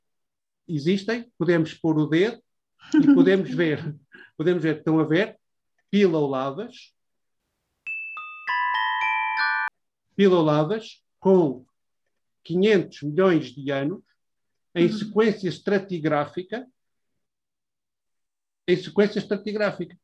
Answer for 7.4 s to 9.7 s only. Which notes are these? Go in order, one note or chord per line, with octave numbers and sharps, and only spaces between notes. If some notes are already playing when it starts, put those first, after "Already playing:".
E7
D#6
B5 C6 G#6 A6 B6
A5 A#6 G7
A5 D7
D6 F#6 G6 A6